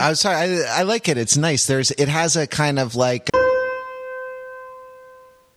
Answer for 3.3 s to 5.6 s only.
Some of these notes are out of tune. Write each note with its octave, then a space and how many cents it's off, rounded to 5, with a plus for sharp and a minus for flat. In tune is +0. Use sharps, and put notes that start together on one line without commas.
C5 -30